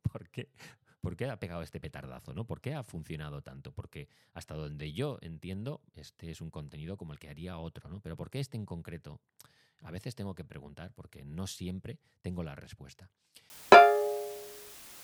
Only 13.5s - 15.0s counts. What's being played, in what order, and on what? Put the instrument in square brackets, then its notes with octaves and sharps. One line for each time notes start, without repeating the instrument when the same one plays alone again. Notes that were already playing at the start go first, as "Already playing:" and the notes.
[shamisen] G#4 D5 F5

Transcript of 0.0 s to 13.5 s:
¿Por qué? ¿Por qué ha pegado este petardazo? ¿no? ¿Por qué ha funcionado tanto? Porque hasta donde yo entiendo, este es un contenido como el que haría otro, ¿no? Pero ¿por qué este en concreto? A veces tengo que preguntar porque no siempre tengo la respuesta.